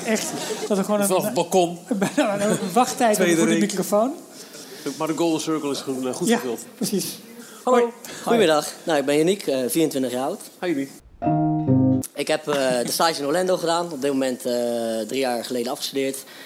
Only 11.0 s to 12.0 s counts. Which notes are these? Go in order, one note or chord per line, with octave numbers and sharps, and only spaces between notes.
D#3 D#5 F5
G#2 C3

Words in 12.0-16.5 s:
Ik heb eh, de stage in Orlando gedaan, op dit moment eh, drie jaar geleden afgestudeerd.